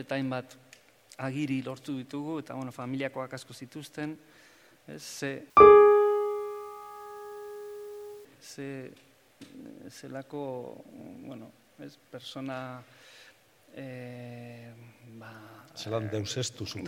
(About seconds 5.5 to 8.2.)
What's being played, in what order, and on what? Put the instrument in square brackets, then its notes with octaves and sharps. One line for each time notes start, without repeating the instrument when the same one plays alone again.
[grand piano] G#4 D6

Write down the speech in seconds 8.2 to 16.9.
ze, zelako, bueno, ez, persona, e, ba, Zelan deusestu zuten